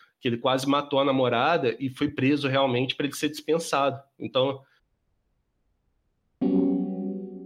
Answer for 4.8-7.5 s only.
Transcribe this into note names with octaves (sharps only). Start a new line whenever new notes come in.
F#3 G3 B3 C#4 F#4 G4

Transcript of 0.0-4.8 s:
que ele quase matou a namorada e foi preso realmente para ele ser dispensado. Então,